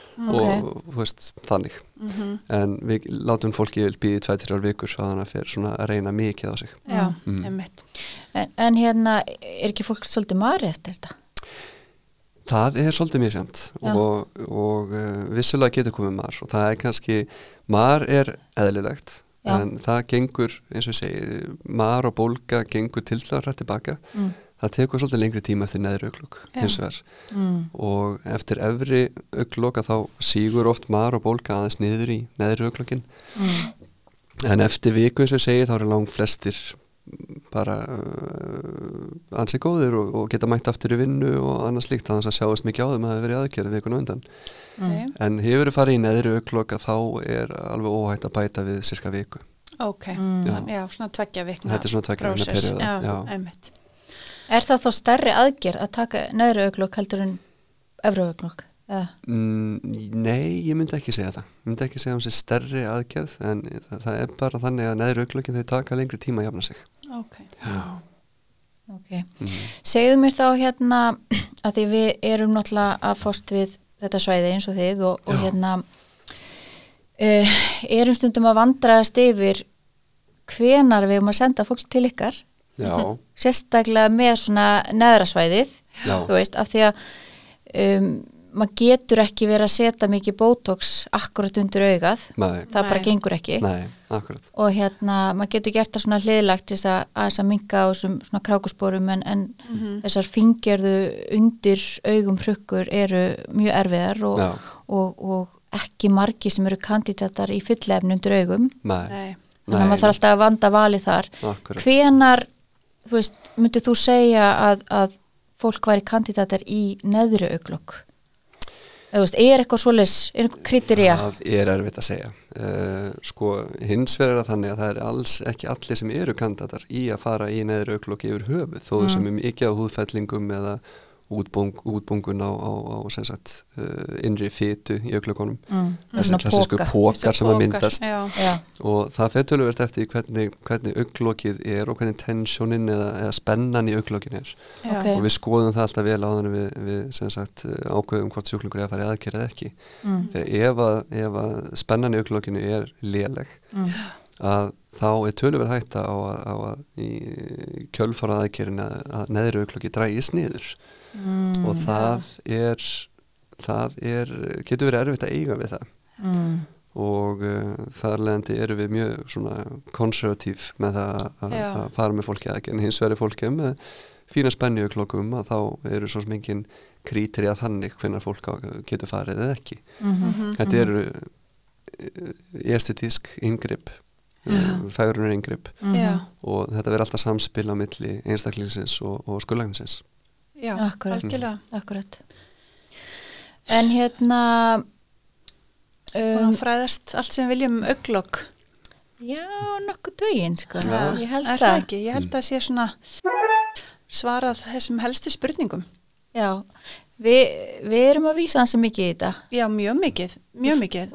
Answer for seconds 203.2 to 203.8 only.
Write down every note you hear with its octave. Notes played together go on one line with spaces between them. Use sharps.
F#4
B4
G#5
A4
A5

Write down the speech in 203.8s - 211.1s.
svarað þessum helstu spurningum. Já, við, við erum að vísa hansi mikið í þetta Já, mjög mikið, mjög mikið.